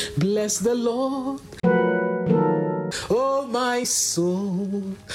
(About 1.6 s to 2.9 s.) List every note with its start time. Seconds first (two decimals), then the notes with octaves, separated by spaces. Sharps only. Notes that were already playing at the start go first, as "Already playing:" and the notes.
1.63 F3 F#3 A3 A#4 B4 F#5
2.26 D#3 F3 F#3 A#3 A4 A#4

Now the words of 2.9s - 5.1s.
oh my soul,